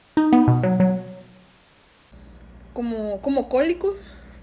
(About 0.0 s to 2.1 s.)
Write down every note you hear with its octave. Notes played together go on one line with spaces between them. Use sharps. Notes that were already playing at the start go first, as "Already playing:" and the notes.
D#4
B3
B2
F#3
F#3